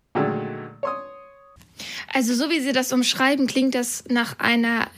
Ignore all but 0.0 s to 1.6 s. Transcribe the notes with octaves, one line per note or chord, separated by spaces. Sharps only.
A#2 D3 D#3 F#3 G#3 A3
C#5 C6 D#6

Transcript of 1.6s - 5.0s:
Also so wie Sie das umschreiben, klingt das nach einer,